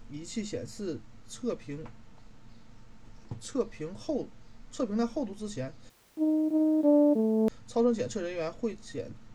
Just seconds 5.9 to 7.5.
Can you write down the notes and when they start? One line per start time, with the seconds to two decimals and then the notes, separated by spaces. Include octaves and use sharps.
6.18 D#4
6.50 D#4
6.83 D4
7.16 A3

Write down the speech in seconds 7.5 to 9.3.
超声检测人员会检。